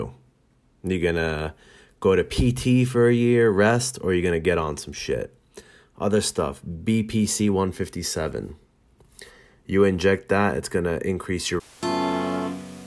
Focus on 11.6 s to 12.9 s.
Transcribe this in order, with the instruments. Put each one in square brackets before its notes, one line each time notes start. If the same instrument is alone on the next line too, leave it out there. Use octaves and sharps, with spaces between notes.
[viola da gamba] F#2 C#3 B3 [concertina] A3 A4 [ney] C#4 [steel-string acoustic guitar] F4